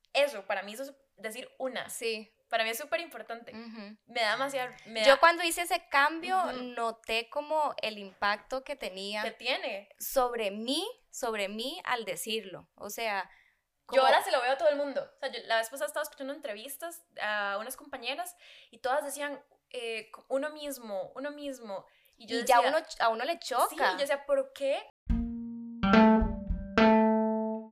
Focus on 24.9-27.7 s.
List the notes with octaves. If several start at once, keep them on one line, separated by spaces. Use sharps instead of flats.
A#3
G3
A3
G3
G3
A3